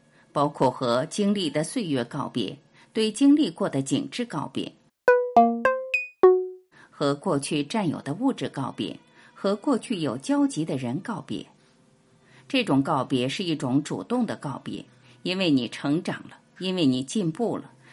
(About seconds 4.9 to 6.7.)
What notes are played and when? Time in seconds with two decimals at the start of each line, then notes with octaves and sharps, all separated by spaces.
5.08 B4
5.37 A#3
5.65 C5
5.94 D#7
6.23 F#4